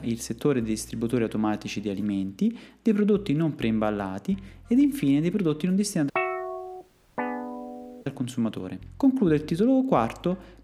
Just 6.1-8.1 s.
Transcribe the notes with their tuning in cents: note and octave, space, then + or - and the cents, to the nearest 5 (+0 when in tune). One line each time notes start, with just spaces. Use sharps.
F#4 +0 E5 +0
B3 +5 D4 +10 G#4 +0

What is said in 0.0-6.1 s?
il settore dei distributori automatici di alimenti, dei prodotti non preimballati ed infine dei prodotti non destinati